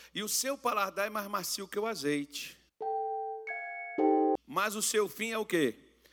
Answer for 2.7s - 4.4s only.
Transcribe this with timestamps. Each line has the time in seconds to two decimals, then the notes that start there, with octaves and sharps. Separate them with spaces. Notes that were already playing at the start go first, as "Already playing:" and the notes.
2.81 A4 G5
3.47 F5 G#6 C#7
3.98 D#4 G4 A4 C5 G5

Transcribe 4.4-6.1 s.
Mas o seu fim é o quê?